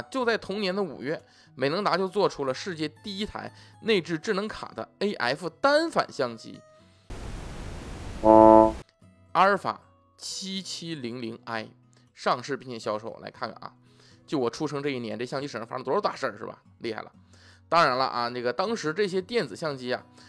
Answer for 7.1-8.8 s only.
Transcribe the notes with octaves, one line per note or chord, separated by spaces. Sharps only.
A2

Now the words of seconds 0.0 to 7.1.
就在同年的五月，美能达就做出了世界第一台内置智能卡的 AF 单反相机